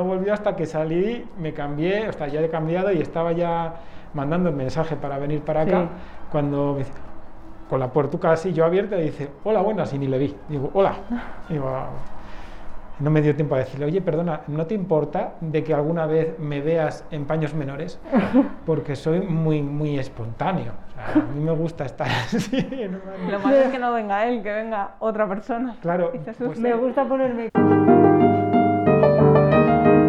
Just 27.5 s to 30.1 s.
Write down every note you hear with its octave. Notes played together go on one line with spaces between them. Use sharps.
G#2 D#3 G3 G4
G4
G#2 D#3 G3 F4
G4
G#2 G3 F5
G#2 G3 F5
D2 D3 G3 D#5
D5
D2 D3 G3 D5
D5
D#2 D#3 G#3 D#5
F5
D#3 G#3 D#5